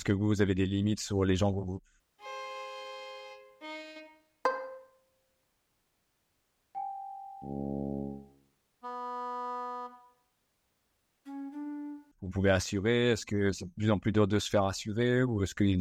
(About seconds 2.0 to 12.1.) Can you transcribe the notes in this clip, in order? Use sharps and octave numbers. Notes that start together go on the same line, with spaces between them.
G#4 C5
D#4
C5
G5 G#5
C#2
B3
C#4
D4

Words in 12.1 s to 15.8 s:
pouvez assurer? Est-ce que c'est de plus en plus dur de se faire assurer Ou est-ce qu'il